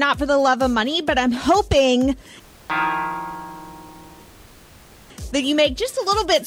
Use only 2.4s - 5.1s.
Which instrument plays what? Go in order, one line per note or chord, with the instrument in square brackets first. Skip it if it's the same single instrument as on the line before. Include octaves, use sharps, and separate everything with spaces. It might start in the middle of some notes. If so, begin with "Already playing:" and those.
[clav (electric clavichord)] D#3 F3 E4 F4